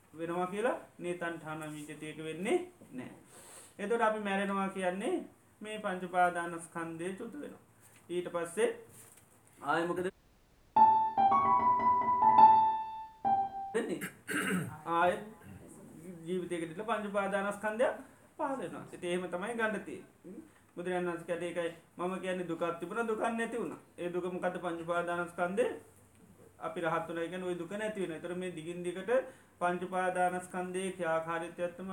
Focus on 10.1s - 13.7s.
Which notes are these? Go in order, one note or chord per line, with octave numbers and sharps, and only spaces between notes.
A5
G5
C#6
B5
B5
B5
B5
A5
B5
A5
G5